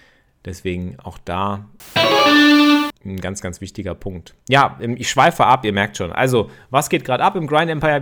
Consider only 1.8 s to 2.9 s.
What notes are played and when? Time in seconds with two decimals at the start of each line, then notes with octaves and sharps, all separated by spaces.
1.97 E4
2.04 C#5
2.11 G#4
2.19 D5
2.26 D4